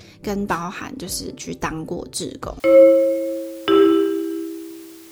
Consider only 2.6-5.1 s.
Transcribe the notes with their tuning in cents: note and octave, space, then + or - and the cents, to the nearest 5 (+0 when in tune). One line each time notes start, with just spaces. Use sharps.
E4 +0 C#5 -45
E4 +0 G4 +20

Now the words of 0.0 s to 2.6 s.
跟包含就是去当过志工。